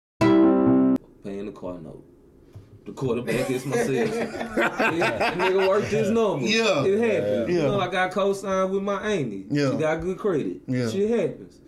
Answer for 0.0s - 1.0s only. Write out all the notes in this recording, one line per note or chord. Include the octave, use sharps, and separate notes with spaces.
G3 E4
C4
C3